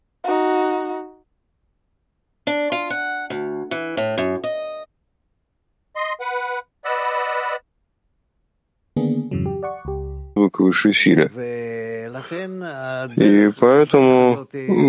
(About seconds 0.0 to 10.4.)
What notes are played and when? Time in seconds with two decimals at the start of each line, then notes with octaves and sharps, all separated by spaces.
0.24 D#4 F#4
2.47 D4
2.72 F4
2.90 F#5
3.30 D2
3.71 E3
3.97 A2
4.18 F#2
4.44 D#5
5.96 D#5 C6
6.20 B4 F#5
6.85 B4 D5 D#5 F#5 B5 E6
8.96 D3 D#3 A#3 B3 D4 G#4
9.31 F2 G#2 C#3 E3 F#3
9.46 G4
9.63 D5 F#5 C#6
9.85 C#2 G4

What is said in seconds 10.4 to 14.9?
бы к высшей силе. И поэтому